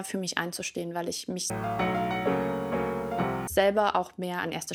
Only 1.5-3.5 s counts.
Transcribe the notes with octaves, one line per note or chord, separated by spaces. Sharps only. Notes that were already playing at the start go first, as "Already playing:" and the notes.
Already playing: A1 A2 F#3
F5
B1 A2 F#3 F#5
F5
F#5
D2 C#3 F#3 A#3 C#4
D2 C#3 F#3 A#3 C#4
F5
C2 C3 F3 F#5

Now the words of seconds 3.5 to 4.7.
selber auch mehr an erste